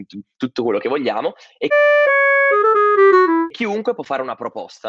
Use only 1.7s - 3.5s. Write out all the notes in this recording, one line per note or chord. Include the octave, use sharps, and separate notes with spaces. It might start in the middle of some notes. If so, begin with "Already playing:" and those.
Already playing: D5
C#5
G#4
A4
G#4
G4
F#4
E4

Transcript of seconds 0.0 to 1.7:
t- tutto quello che vogliamo, e